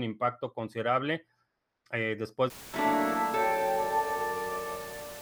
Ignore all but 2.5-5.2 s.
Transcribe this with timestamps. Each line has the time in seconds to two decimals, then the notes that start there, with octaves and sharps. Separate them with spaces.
2.74 F#3 A3 A#3 D4 E4
3.34 F#3 A4 G5
3.78 F#2 D5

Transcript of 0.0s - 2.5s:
impacto considerable. Eh, después